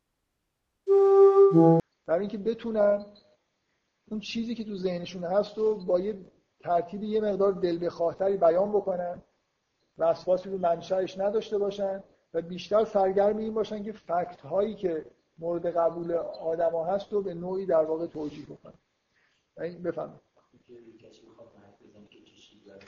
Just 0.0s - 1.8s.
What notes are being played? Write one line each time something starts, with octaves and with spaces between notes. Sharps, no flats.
G4
E3